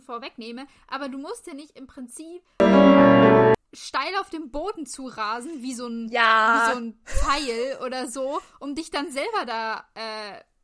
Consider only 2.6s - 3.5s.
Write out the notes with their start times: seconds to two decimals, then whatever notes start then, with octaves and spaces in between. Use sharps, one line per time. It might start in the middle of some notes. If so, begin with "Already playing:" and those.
Already playing: G3 A#3 E4
2.73 C#4
2.98 B2
3.23 A3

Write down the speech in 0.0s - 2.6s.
vorwegnehme, aber du musst ja nicht im Prinzip